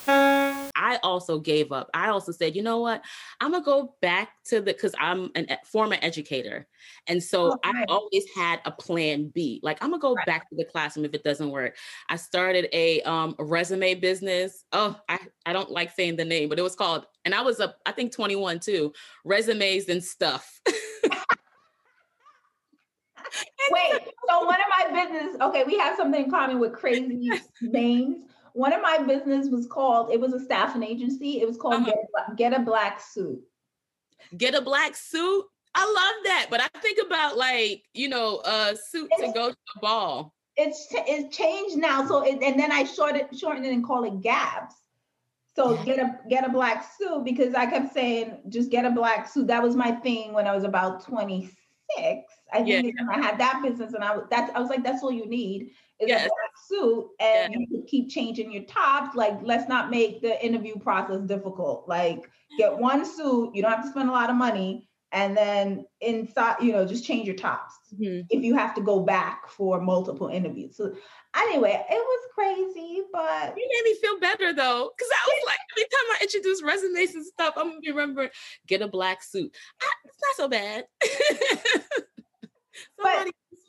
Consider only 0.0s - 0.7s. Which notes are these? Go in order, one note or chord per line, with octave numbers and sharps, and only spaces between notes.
C#4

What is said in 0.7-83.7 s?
I also gave up. I also said, you know what? I'm gonna go back to the because I'm a former educator, and so okay. I always had a plan B. Like I'm gonna go right. back to the classroom if it doesn't work. I started a um, resume business. Oh, I I don't like saying the name, but it was called, and I was a I think 21 too. Resumes and stuff. Wait, so one of my business, okay, we have something in common with crazy names. one of my business was called, it was a staffing agency. It was called Uh-huh. Get, a, Get a Black Suit. Get a black suit. I love that, but I think about like you know a suit to go to a ball. It's it's changed now. So it, and then I shortened shortened it and call it Gabs. So get a get a black suit because I kept saying just get a black suit. That was my thing when I was about 26. I think Yeah. I had that business and I was that's I was like, that's all you need is Yes. a black suit and Yeah. you can keep changing your tops. Like, let's not make the interview process difficult. Like get one suit, you don't have to spend a lot of money, and then inside, you know, just change your tops Mhm. if you have to go back for multiple interviews. So anyway, it was crazy, but You made me feel better though, because I was like, every time I introduce resumes and stuff, I'm gonna be remembering get a black suit. I, it's not so bad. Somebody,